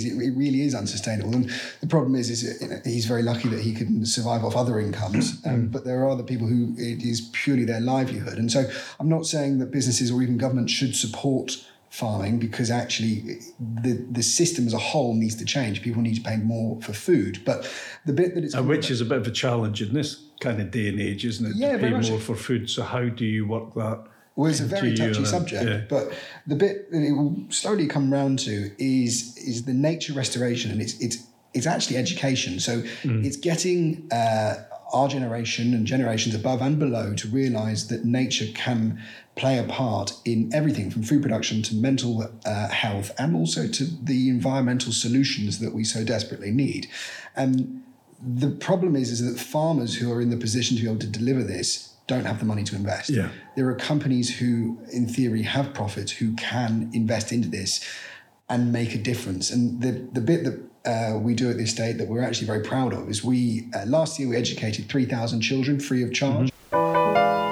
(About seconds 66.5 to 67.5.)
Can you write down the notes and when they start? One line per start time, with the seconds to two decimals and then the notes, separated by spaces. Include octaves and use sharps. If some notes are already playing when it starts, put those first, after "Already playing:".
66.72 E3 B4 D5
66.94 B4 D5
67.05 G#3
67.15 D5 F5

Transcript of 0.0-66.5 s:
It, really is unsustainable. And the problem is, is you know, he's very lucky that he can survive off other incomes. Um, but there are other people who it is purely their livelihood. And so I'm not saying that businesses or even government should support farming because actually the the system as a whole needs to change. People need to pay more for food, but the bit that it's and which is a bit of a challenge in this kind of day and age, isn't it? Yeah, to pay more for food. So how do you work that? Well, it's a very touchy subject, yeah. but the bit that it will slowly come round to is is the nature restoration, and it's it's it's actually education. So mm. it's getting uh, our generation and generations above and below to realise that nature can play a part in everything from food production to mental uh, health, and also to the environmental solutions that we so desperately need. And the problem is, is that farmers who are in the position to be able to deliver this don't have the money to invest. Yeah. There are companies who, in theory, have profits who can invest into this and make a difference. And the, the bit that uh, we do at this state that we're actually very proud of is we uh, last year we educated 3,000 children free of charge.